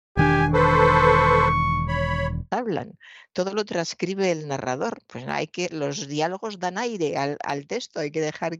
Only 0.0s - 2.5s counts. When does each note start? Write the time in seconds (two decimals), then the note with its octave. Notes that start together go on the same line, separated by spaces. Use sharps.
0.17 E1 D#3 D4 G4 G#5
0.54 A4 B4 C5 C#6
1.88 C#5 B5